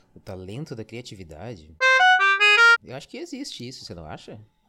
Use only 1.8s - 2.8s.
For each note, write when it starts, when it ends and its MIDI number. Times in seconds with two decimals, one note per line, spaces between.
1.82 1.97 72
2.00 2.14 78
2.20 2.33 67
2.40 2.56 68
2.58 2.74 70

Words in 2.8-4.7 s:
Eu acho que existe isso, você não acha?